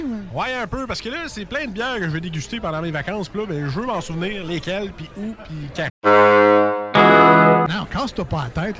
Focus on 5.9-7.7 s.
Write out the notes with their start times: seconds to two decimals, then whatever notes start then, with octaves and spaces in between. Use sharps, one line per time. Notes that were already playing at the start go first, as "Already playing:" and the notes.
6.04 G#2
6.95 C#2 E3 G#3 B3 F#4 G#4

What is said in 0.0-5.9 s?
ou- Ouais, un peu, parce que là, c'est plein de bières que je vais déguster pendant mes vacances. Puis là, ben, je veux m'en souvenir lesquelles, puis où, puis quand.